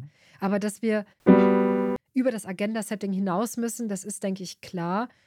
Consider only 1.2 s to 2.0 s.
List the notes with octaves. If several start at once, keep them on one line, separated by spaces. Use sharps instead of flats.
G3 B3 F#4